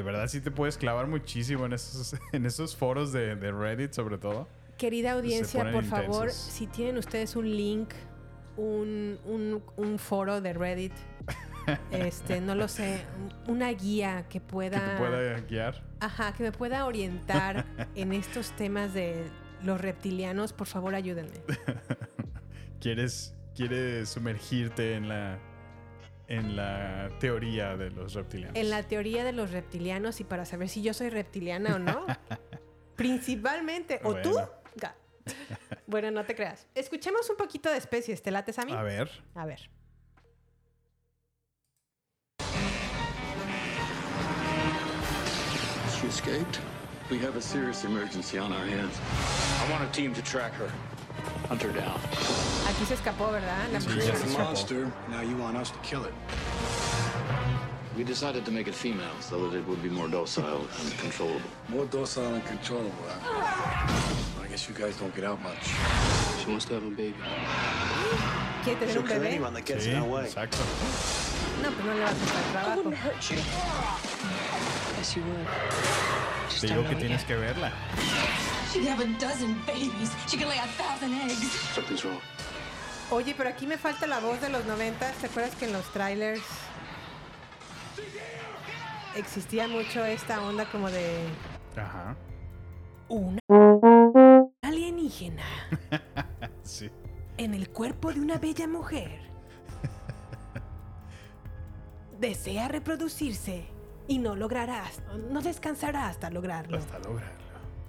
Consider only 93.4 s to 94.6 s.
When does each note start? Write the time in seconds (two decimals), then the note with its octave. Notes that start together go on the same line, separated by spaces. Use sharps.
93.50 G#3
93.83 A#3
94.15 C4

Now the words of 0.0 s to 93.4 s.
verdad sí te puedes clavar muchísimo en esos, en esos foros de, de Reddit sobre todo. Querida audiencia, por favor, si tienen ustedes un link, un, un- un foro de Reddit, este, no lo sé, un- una guía que pueda, Que te pueda guiar. ajá, que me pueda orientar en estos temas de los reptilianos, por favor, ayúdenme. ¿Quieres, quieres sumergirte en la, en la teoría de los reptilianos. En la teoría de los reptilianos y para saber si yo soy reptiliana o no. Principalmente. ¿O tú? Bueno. No te creas. Escuchemos un poquito de especies. ¿Te lates a mí? A ver. A ver. She escaped? We have a serious emergency on our hands. I want a team to track her. Hunt her down. Aquí se escapó, ¿verdad? La Sí, mujer. ya se It's a monster. Now you want us to kill it. We decided to make it female so that it would be more docile and controllable. More docile and controllable. Huh? I guess you guys don't get out much. She wants to have a baby. ¿Quiere tener She'll un kill bebé? anyone that gets Sí, in her way. exacto. No, pues no le va a costar trabajo. hurt you. Yes, you would. Just Te don't digo know que it tienes yet. que verla. She could have a dozen babies. She could lay a thousand eggs. Something's wrong. Oye, pero aquí me falta la voz de los 90. ¿Te acuerdas que en los trailers existía mucho esta onda como de Ajá. un